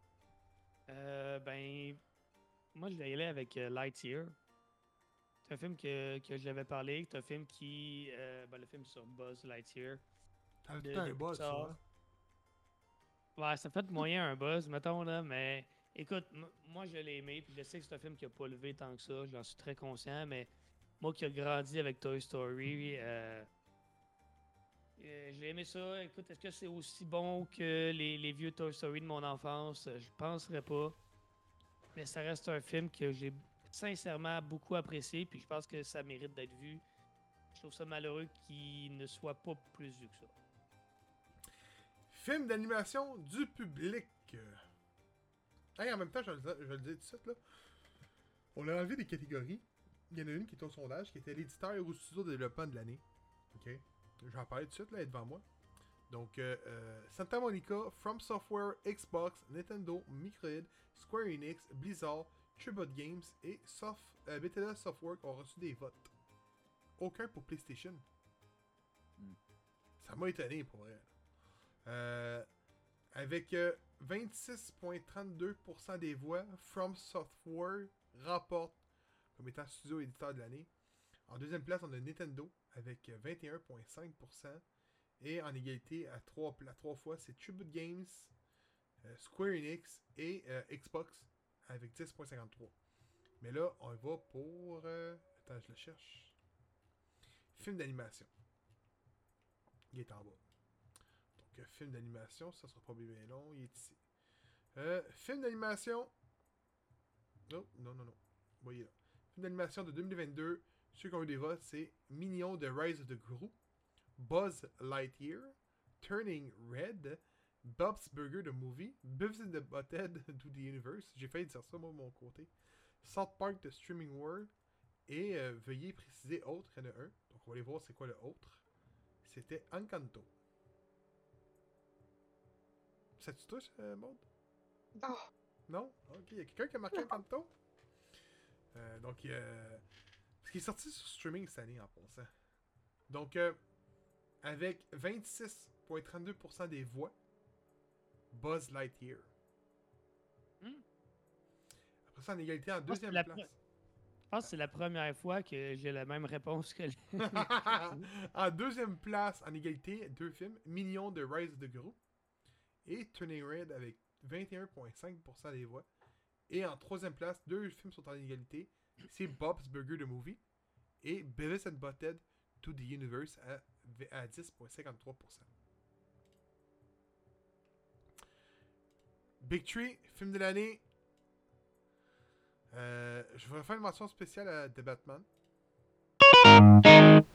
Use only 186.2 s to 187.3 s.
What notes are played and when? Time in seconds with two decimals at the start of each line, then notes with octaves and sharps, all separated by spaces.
186.22 C#5
186.34 B4
186.45 G#2 A#4
186.85 D#3 G#3 D#4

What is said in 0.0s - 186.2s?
Euh, ben. Moi, je vais y aller avec euh, Lightyear. C'est un film que, que j'avais parlé. C'est un film qui. euh, ben, le film sur Buzz Lightyear. T'as un de boss, ça. Ça fait moyen un buzz, mettons, là, mais écoute, moi je l'ai aimé, puis je sais que c'est un film qui a pas levé tant que ça, j'en suis très conscient, mais moi qui ai grandi avec Toy Story, euh, euh, j'ai aimé ça. Écoute, est-ce que c'est aussi bon que les, les vieux Toy Story de mon enfance? Euh, Je penserais pas. Mais ça reste un film que j'ai sincèrement beaucoup apprécié, puis je pense que ça mérite d'être vu. Je trouve ça malheureux qu'il ne soit pas plus vu que ça. Film d'animation du public. Hey, en même temps, je, le- je le dis tout de suite, là. On a enlevé des catégories. Il y en a une qui est au sondage, qui était l'éditeur ou studio de développement de l'année. Ok. J'en parlais tout de suite, là, elle est devant moi. Donc, euh, euh, Santa Monica, From Software, Xbox, Nintendo, Microid, Square Enix, Blizzard, Tribute Games et Soft, euh, Bethesda Softwork ont reçu des votes. Aucun pour PlayStation. Hmm. Ça m'a étonné, pour vrai. Euh, avec euh, 26,32% des voix, From Software remporte comme étant studio éditeur de l'année. En deuxième place, on a Nintendo avec euh, 21,5%. Et en égalité à trois, fois, c'est Tribute Games, euh, Square Enix et euh, Xbox avec 10,53. Mais là, on va pour... euh, attends, je le cherche. Film d'animation. Il est en bas. Film d'animation, ça sera pas bien long, il est ici. Euh, film d'animation. Non, non, non, non. Voyez là. Film d'animation de 2022. Ceux qui ont eu des votes, c'est Minion de Rise of the Gru, Buzz Lightyear, Turning Red, Bob's Burger the Movie, Beavis and the Butthead to the Universe. J'ai failli dire ça, moi, de mon côté. South Park The Streaming World. Et euh, veuillez préciser autre, il y en a un. Donc, on va aller voir c'est quoi le autre. C'était Encanto. Ça tu touche, euh, Maud? Non. Non? Ok, il y a quelqu'un qui a marqué Encanto? Euh, donc, il y a... Ce qui est sorti sur streaming cette année en passant. Donc, euh, avec 26,32% des voix, Buzz Lightyear. Hmm. Après ça, en égalité en deuxième la place. Je pense que c'est la première fois que j'ai la même réponse que en deuxième place, en égalité, deux films Mignon de Rise of the Gru et Turning Red avec 21,5% des voix. Et en troisième place, deux films sont en égalité c'est Bob's Burger the Movie et Beavis and Butthead to the Universe à, à 10,53%. Big Tree, film de l'année. Euh, je vais faire une mention spéciale à The Batman.